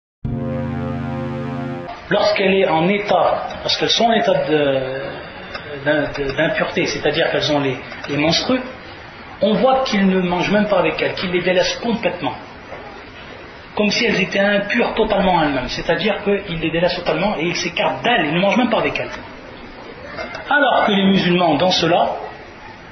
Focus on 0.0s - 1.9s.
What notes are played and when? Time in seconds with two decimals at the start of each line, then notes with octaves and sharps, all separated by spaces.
0.24 F2 A#2 C#3 A#3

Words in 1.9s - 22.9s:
lorsqu'elle est en état, lorsqu'elles sont en état de, d'impureté, c'est-à-dire qu'elles ont les, monstrueux, on voit qu'ils ne mangent même pas avec elles, qu'ils les délaissent complètement. Comme si elles étaient impures totalement elles-mêmes. C'est-à-dire qu'ils les délaissent totalement et ils s'écartent d'elles, ils ne mangent même pas avec elles. Alors que les musulmans, dans cela,